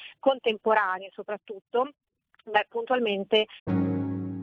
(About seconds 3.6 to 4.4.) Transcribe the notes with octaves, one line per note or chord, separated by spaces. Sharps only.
G#2 D#3 F#3 C#4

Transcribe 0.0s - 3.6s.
contemporanee soprattutto beh, puntualmente